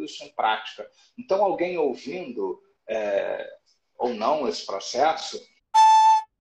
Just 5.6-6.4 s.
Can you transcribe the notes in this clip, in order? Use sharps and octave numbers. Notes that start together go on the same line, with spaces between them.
A5